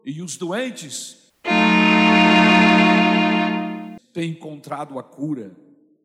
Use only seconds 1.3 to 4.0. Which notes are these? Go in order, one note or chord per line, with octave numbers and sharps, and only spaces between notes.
F#3 A3 D#4 F4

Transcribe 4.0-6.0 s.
têm encontrado a cura.